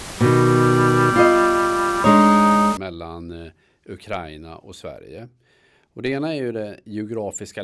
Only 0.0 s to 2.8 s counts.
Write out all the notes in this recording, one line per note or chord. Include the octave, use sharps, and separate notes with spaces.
B2 D#3 G3
F4 D#5
G#3 D4 D#4 C#5